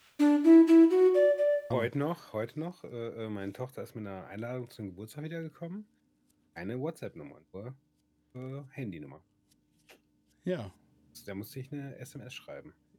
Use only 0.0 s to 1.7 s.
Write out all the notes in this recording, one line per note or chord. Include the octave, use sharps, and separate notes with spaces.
D4
E4
E4
F#4
D5
D5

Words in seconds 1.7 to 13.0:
heute noch, heute noch, äh, äh, meine Tochter ist mit einer Einladung zum Geburtstag wiedergekommen. Eine WhatsApp-Nummer, nur äh, Handynummer. Ja. Da musste ich eine SMS schreiben.